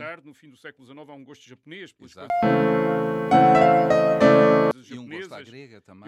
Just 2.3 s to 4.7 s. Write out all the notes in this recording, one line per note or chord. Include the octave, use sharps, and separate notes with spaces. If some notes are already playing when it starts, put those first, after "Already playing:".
Already playing: F5
C#3 E3 A3 C4
C#3 E3 A3 C4 F#5
E5
F5
D#5
C#3 E3 A3 C4 D5